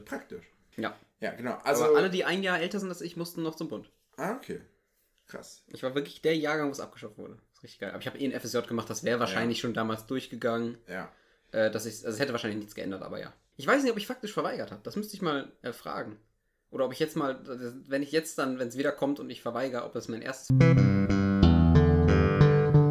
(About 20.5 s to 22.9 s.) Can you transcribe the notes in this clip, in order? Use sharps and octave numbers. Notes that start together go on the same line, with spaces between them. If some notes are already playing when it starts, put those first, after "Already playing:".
Already playing: C3
E3
G2
G2
E2
D3
G2
D3
D3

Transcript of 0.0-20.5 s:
Praktisch. Ja. Ja, genau. Also, aber alle, die ein Jahr älter sind als ich, mussten noch zum Bund. ah, okay. Krass. Ich war wirklich der Jahrgang, wo es abgeschafft wurde. Das ist richtig geil. Aber ich habe eh ein FSJ gemacht, das wäre wahrscheinlich schon damals durchgegangen. Ja. Äh, dass ich, also es hätte wahrscheinlich nichts geändert, aber ja. Ich weiß nicht, ob ich faktisch verweigert habe. Das müsste ich mal äh, fragen. Oder ob ich jetzt mal, wenn ich jetzt dann, wenn es wieder kommt und ich verweigere, ob das mein erstes